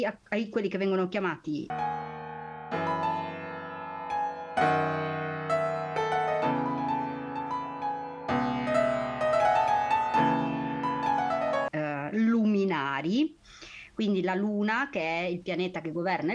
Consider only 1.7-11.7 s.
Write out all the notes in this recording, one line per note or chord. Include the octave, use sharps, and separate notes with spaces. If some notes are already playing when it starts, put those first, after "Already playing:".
Already playing: D#2 D#3 F#5
G#5
F#2 E3
B5
A5
G#5
F#2 D#3 F#5
E5
A4
F#5
D#5
E2 C#3 E3 A5
B5
G#5
A5
A5
B5
G#5
C#2 B2
D#5
E5
D#5
E5
G#5
F#5
A5
G#5
A5
D#2 C#3 E3 A5
B5
A5
G#5
F#5
E5
D#5
C#5